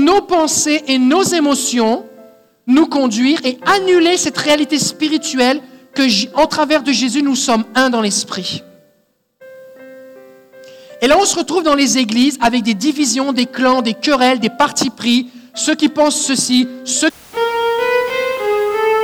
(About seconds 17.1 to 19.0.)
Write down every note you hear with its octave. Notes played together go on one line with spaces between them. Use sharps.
A#4
B4
C5
G#4
A4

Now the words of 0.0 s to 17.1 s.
nos pensées et nos émotions nous conduire et annuler cette réalité spirituelle que, en travers de Jésus, nous sommes un dans l'esprit. Et là, on se retrouve dans les églises avec des divisions, des clans, des querelles, des partis pris, ceux qui pensent ceci, ceux